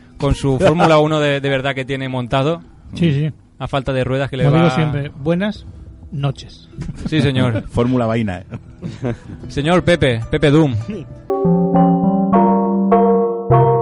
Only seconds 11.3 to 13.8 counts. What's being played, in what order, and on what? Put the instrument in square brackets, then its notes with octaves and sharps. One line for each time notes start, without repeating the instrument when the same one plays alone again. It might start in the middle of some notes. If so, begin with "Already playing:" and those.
Already playing: [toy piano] C#4 G4 C#5 G5
[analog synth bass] F3
[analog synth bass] F3 [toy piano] C#4 G4 C#5 G5 C6
[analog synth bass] G3
[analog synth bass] G3 [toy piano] F4 A#4 F5 A#5 C#6
[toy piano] F4 A#4 F5 A#5 C#6
[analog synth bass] C3 [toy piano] F4 A#4 F5 A#5 C#6